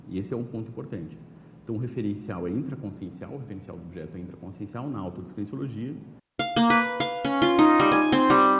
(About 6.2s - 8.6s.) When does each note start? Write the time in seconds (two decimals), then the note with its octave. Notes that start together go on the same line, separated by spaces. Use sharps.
6.39 F5
6.56 A#3
6.70 B4
7.00 F5
7.25 C#4
7.42 F4
7.59 D#4
7.79 G3
7.92 G#5
8.12 C4
8.30 G3